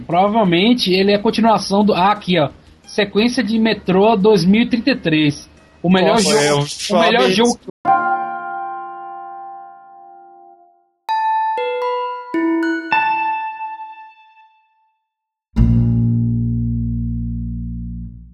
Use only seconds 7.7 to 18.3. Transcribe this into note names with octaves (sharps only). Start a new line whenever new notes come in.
F4 G5
A5
B4
B5
E4
F#6
A5
A#1 A#3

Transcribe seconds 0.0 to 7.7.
Provavelmente ele é a continuação do. Ah, aqui, ó. Sequência de Metro 2033. O melhor Nossa, jogo, o melhor jogo que